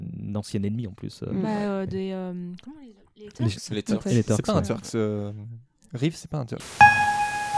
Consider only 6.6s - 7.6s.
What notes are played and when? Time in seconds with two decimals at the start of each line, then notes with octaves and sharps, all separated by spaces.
6.81 G#5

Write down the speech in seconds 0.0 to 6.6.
ancien ennemi en plus. euh. Bah, euh, des. euh, comment les, les Turks? Les- Les Turks. C'est pas un. Turks. Euh, Riff, c'est pas un Turk.